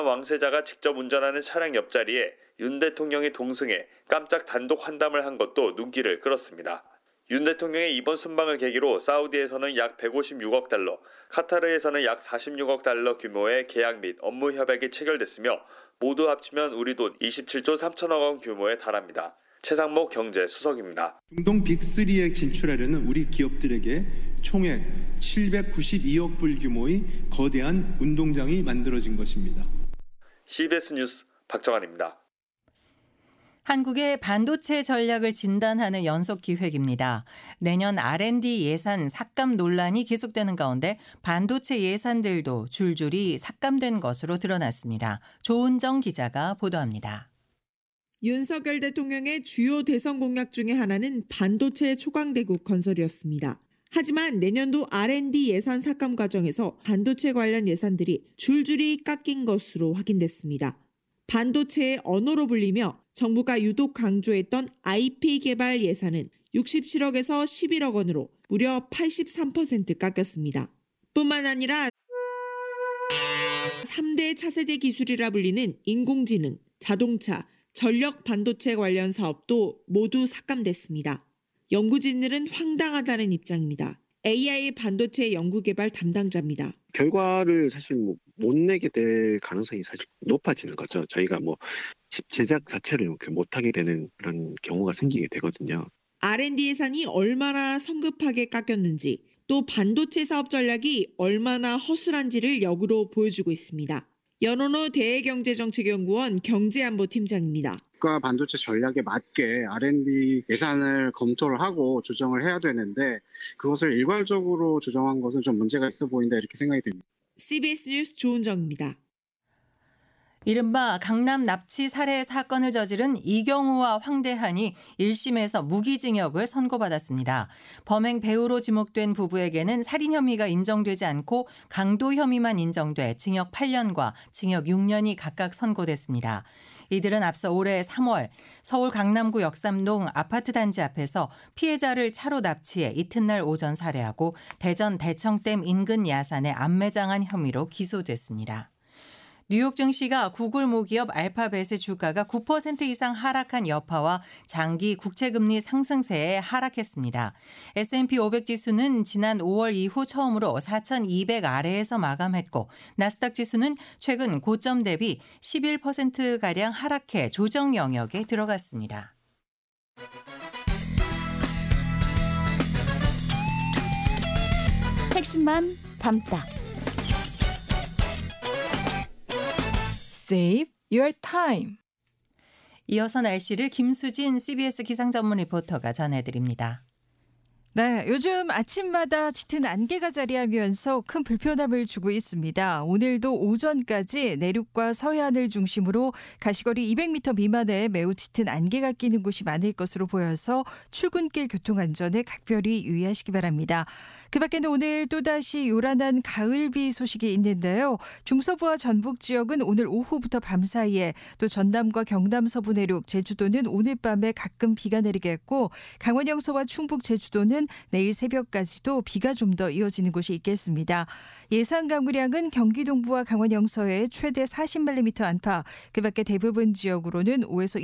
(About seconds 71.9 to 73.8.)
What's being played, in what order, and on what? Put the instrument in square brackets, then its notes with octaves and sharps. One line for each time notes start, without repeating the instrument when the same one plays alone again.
[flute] B4
[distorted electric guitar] D3